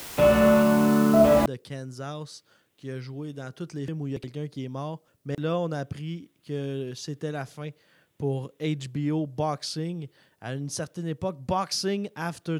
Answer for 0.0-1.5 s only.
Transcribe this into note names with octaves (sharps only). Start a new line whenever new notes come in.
D3 F#3 A3 D4 F#4 D5
E5
D3 A3 C#4 E4 D5